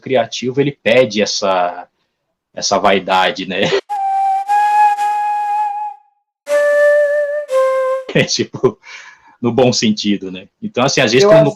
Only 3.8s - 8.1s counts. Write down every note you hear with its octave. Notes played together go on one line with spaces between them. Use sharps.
G#5
G5
G#5
G#5
D5
C5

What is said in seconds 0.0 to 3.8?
criativo, ele pede essa, essa vaidade, né,